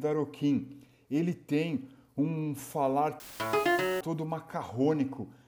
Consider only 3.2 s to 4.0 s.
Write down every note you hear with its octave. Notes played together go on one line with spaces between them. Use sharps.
A2
G#4
F4
F#3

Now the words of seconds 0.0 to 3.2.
Daroquim. Ele tem um falar